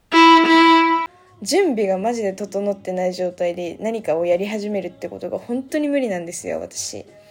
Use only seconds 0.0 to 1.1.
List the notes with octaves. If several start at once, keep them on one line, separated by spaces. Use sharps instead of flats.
E4
E4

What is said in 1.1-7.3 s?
準備がマジで整ってない状態で何かをやり始めるってことが本当に無理なんですよ私。